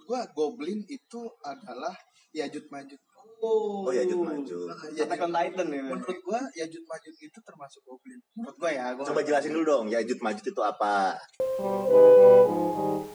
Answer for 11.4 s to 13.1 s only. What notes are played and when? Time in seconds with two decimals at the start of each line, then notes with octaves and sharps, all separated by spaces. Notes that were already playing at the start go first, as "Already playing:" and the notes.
Already playing: C5
11.59 B2 G3
11.88 C3 D#3 G#3 B4
12.16 B2 G3
12.44 G#2 F3 G#3 G#4
12.73 G#2 D#3 G3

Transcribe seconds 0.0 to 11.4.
gua goblin itu adalah Yajud Majud. Oh ya Jut Majud. Ya, Attack on Titan ya. menurut gua Yajud Majud itu termasuk goblin. Menurut gua ya. Gua Coba jelasin dulu dong, ya Jut Majud itu apa?